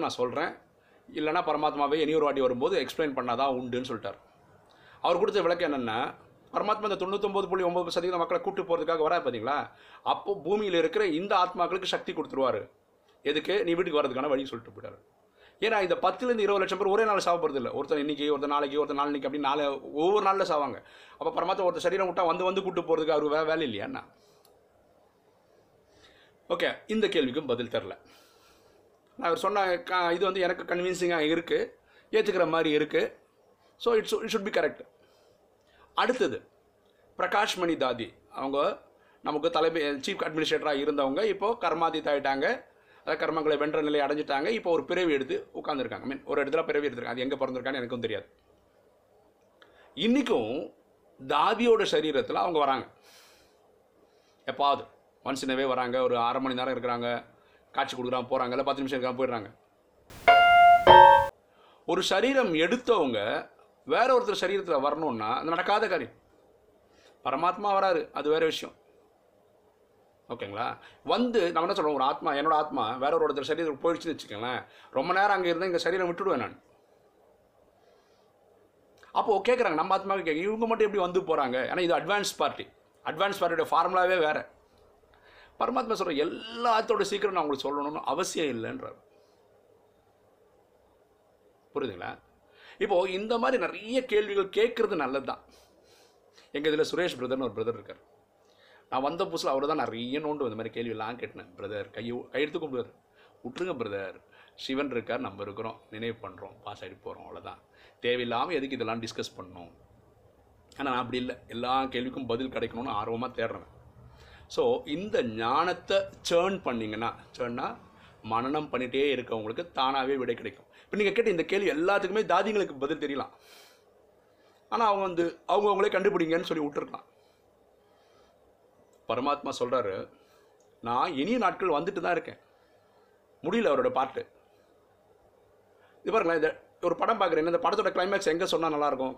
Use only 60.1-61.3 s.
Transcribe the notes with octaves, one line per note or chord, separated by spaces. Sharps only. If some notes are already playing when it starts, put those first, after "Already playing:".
F5
C5 C#5 A5 A#5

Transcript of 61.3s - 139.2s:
ஒரு சரீரம் எடுத்தவங்க வேற ஒருத்தர் சரீரத்தில் வரணும்னா அது நடக்காத காரியம். பரமாத்மா வராரு அது வேற விஷயம். ஓகேங்களா? வந்து நம்ம என்ன சொல்கிறோம் ஒரு ஆத்மா என்னோட ஆத்மா வேற ஒரு ஒருத்தர் சரீரத்துக்கு போயிடுச்சுன்னு வச்சுக்கோங்களேன் ரொம்ப நேரம் அங்கே இருந்தால் இங்கே சரீரம் விட்டுடுவேன் நான். அப்போது கேட்குறாங்க நம்ம ஆத்மாவுக்கு கேட்க இவங்க மட்டும் எப்படி வந்து போகிறாங்க ஏன்னா இது அட்வான்ஸ் பார்ட்டி அட்வான்ஸ் பார்ட்டியோட ஃபார்முலாவே வேறு. பரமாத்மா சொல்கிற எல்லாத்தோட சீக்கிரம் நான் உங்களுக்கு சொல்லணும்னு அவசியம் இல்லைன்றார். புரியுதுங்களா? இப்போது இந்த மாதிரி நிறைய கேள்விகள் கேட்குறது நல்லது தான் எங்கள் இதில் சுரேஷ் பிரதர்னு ஒரு பிரதர் இருக்கார். நான் வந்த புதுசில் அவர் தான் நிறைய நோண்டு இந்த மாதிரி கேள்வியெல்லாம் கேட்டேன். பிரதர் கையோ கையெடுத்து கும்பிடுவார். விட்டுருங்க பிரதர் சிவன் இருக்கார் நம்ம இருக்கிறோம் நினைவு பண்ணுறோம் பாஸ் ஆகிட்டு போகிறோம் அவ்வளோதான் தேவையில்லாமல் எதுக்கு இதெல்லாம் டிஸ்கஸ் பண்ணணும் ஆனால் நான் அப்படி இல்லை. எல்லா கேள்விக்கும் பதில் கிடைக்கணும்னு ஆர்வமாக தேடுறேன் ஸோ இந்த ஞானத்தை சேர்ன் பண்ணிங்கன்னா சேர்ன்னா மனநம் பண்ணிகிட்டே இருக்கவங்களுக்கு தானாகவே விடை கிடைக்கும். இப்போ நீங்கள் கேட்ட இந்த கேள்வி எல்லாத்துக்குமே தாதிங்களுக்கு பதில் தெரியலாம். ஆனால் அவங்க வந்து அவங்க அவங்களே கண்டுபிடிங்கன்னு சொல்லி விட்டுருக்கலாம். பரமாத்மா சொல்கிறாரு நான் இனிய நாட்கள் வந்துட்டு தான் இருக்கேன். முடியல அவரோட பாட்டு. இது பாருங்களேன் இந்த ஒரு படம் பார்க்குறேன் இந்த படத்தோட கிளைமேக்ஸ் எங்கே சொன்னால் நல்லாயிருக்கும்